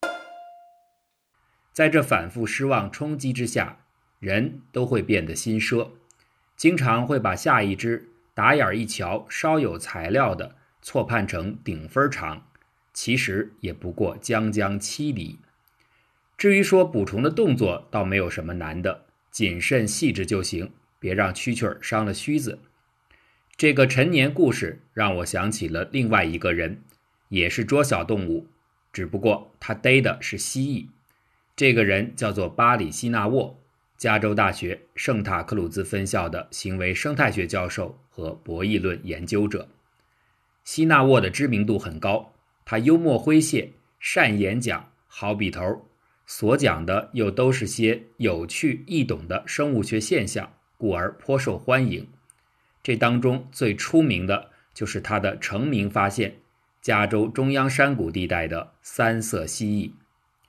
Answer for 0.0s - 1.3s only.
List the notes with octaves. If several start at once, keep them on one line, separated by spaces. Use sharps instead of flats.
F5